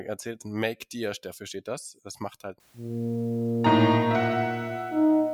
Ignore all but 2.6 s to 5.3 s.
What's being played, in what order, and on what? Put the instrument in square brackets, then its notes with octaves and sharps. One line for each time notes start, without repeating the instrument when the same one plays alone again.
[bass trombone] A#2
[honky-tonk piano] A2 D#4 A#5
E5 F#5
[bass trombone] D#4